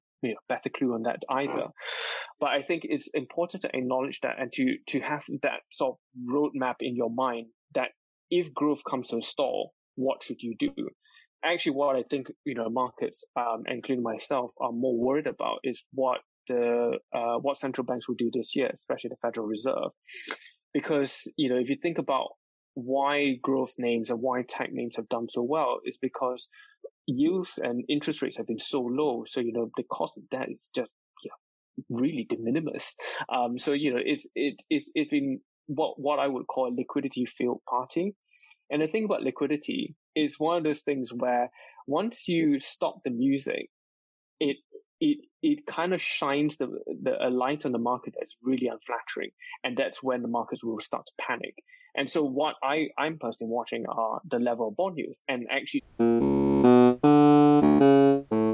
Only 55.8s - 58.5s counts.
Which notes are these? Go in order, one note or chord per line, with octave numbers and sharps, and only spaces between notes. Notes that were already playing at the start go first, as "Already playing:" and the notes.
A#2
C#2
B2
D3
D2
C#3
A2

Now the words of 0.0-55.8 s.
you know, better clue on that either. But I think it's important to acknowledge that and to to have that sort of roadmap in your mind that if growth comes to a stall, what should you do? Actually, what I think, you know, markets, um, including myself, are more worried about is what the, uh, what central banks will do this year, especially the Federal Reserve. Because, you know, if you think about why growth names and why tech names have done so well is because yields and interest rates have been so low. So, you know, the cost of debt is just, you know, really de minimis. Um, so, you know, it's, it, it's, it's been what, what I would call a liquidity field party. And the thing about liquidity is one of those things where once you stop the music, it it it kind of shines the, the a light on the market that's really unflattering, and that's when the markets will start to panic. And so, what I I'm personally watching are the level of bond yields, and actually,